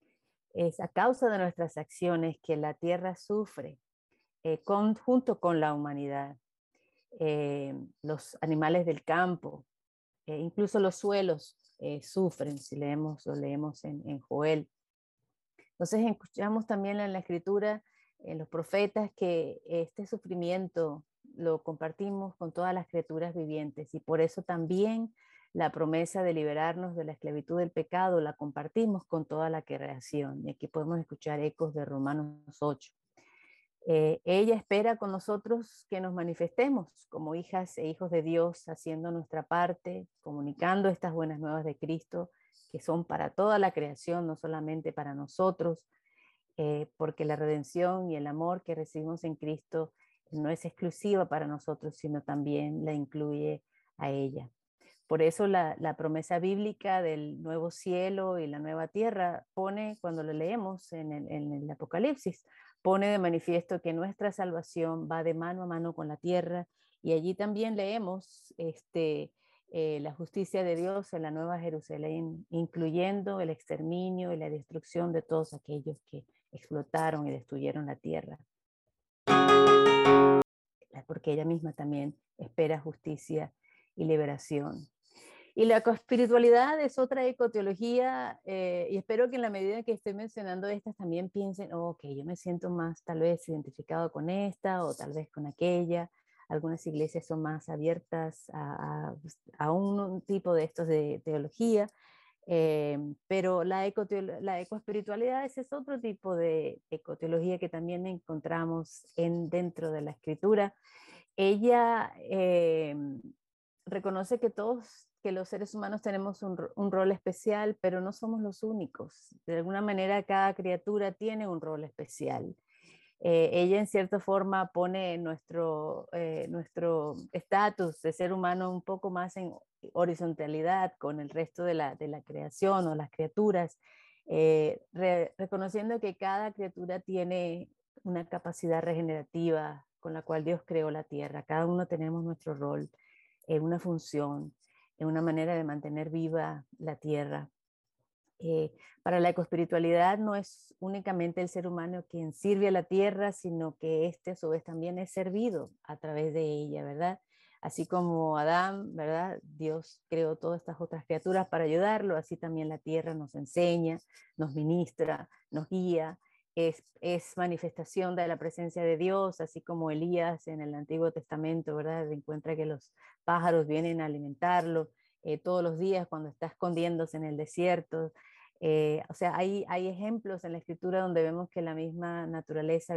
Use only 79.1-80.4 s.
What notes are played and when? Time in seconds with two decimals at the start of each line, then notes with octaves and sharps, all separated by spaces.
79.27 C#3 F#3 G#4
79.48 G#4
79.67 G#4
79.86 A#4
80.05 C#3 F#3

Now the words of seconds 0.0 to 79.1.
Es a causa de nuestras acciones que la tierra sufre eh, junto con la humanidad. Eh, los animales del campo, eh, incluso los suelos eh, sufren, si leemos, lo leemos en, Joel. Entonces escuchamos también en la escritura, en los profetas, que este sufrimiento lo compartimos con todas las criaturas vivientes y por eso también la promesa de liberarnos de la esclavitud del pecado la compartimos con toda la creación. Y aquí podemos escuchar ecos de Romanos 8. Eh, ella espera con nosotros que nos manifestemos como hijas e hijos de Dios, haciendo nuestra parte, comunicando estas buenas nuevas de Cristo, que son para toda la creación, no solamente para nosotros, eh, porque la redención y el amor que recibimos en Cristo no es exclusiva para nosotros, sino también la incluye a ella. Por eso la, promesa bíblica del nuevo cielo y la nueva tierra pone, cuando lo leemos en el Apocalipsis, pone de manifiesto que nuestra salvación va de mano a mano con la tierra y allí también leemos este, eh, la justicia de Dios en la Nueva Jerusalén, incluyendo el exterminio y la destrucción de todos aquellos que explotaron y destruyeron la tierra,